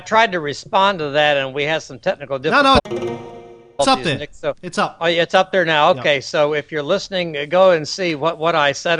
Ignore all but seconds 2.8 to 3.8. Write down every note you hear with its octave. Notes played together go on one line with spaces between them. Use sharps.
G#3
A#2
C4
A#2
A#3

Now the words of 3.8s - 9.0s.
it's up there. Nick, so, it's up. Oh, yeah, it's up there now. Okay, yep. so if you're listening, uh, go and see what what I said.